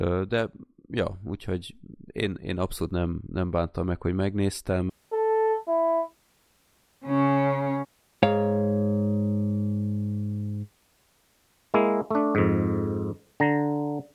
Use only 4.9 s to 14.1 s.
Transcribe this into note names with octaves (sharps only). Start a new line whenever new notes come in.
A4
E4
C#3 C#4
G#2 C#5 F5
G#3 A#3 E4
A3 D4
F2 G#2
D3 A#5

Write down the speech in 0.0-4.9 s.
De ja, úgyhogy én, én abszolút nem, nem bántam meg, hogy megnéztem.